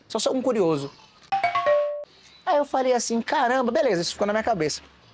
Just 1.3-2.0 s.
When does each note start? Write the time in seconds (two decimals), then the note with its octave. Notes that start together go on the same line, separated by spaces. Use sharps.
1.32 G5
1.44 F5
1.55 C#6
1.66 D5